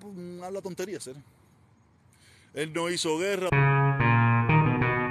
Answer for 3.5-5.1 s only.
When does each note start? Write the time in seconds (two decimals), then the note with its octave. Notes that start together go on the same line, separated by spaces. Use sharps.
3.52 C#3
4.00 A#2
4.49 D#3
4.65 B2
4.81 B2